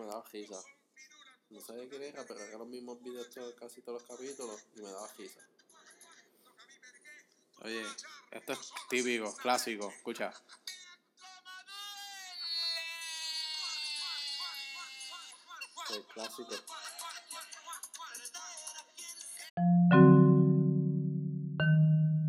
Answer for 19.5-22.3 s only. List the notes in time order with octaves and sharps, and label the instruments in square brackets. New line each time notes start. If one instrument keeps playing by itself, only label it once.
[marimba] F3
D3 F#3 C4 F#4
D#3